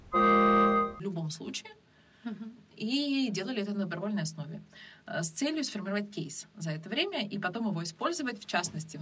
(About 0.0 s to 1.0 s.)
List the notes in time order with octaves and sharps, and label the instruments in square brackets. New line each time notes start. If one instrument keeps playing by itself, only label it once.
[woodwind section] A#2 F3 G#3 G4 C6 D#6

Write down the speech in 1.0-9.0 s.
любом случае и делали это на добровольной основе. Э, с целью сформировать кейс за это время и потом его использовать, в частности, в